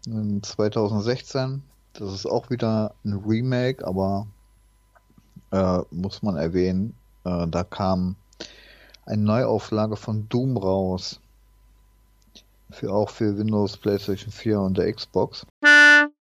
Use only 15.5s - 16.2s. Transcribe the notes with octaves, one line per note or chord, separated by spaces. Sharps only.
D4